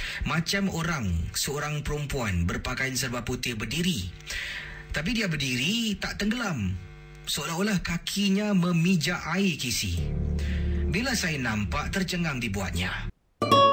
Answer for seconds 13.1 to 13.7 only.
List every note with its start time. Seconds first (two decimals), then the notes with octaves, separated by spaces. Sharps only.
13.42 D5
13.51 C#5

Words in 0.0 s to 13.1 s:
Macam orang, seorang perempuan berpakaian serba putih berdiri. Tapi dia berdiri tak tenggelam. Seolah-olah kakinya memijak air kisi. Bila saya nampak tercengang dibuatnya.